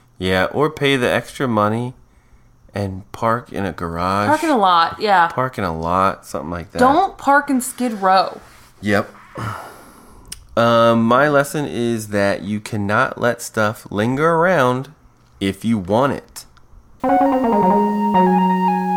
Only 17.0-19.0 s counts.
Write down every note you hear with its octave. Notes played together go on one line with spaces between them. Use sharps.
C4
C#4 F#5
C#4
A#5
C4
A#3
G#3
F#3
G#3
F#3 A#5
G#5
A#5
A#5
G#5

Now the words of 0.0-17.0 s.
Yeah, or pay the extra money and park in a garage. Parking a lot, yeah. Park in a lot, something like that. Don't park in Skid Row. Yep. Um, my lesson is that you cannot let stuff linger around if you want it.